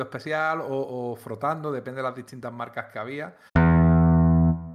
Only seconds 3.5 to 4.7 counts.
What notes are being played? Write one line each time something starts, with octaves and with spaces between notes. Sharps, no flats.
E2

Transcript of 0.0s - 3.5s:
especial o, frotando, depende de las distintas marcas que había.